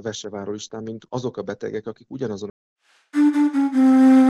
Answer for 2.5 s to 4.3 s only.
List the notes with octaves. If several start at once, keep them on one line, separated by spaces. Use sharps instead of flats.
D4
D4
C#4
C4